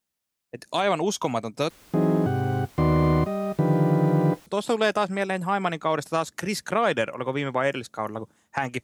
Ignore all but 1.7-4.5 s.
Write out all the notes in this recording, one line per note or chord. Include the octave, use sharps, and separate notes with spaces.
E3 F#3 C4 D#4 G#4
G#2 C3 G4 F#5
D#2 D#3 B3 F#4 D5 C6
G3 D#5
D3 D#3 F3 G4 B4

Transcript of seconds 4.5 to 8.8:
Tuosta tulee taas mieleen Haimanin kaudesta taas Chris Kreider, oliko viime vai edelliskaudella, kun hänkin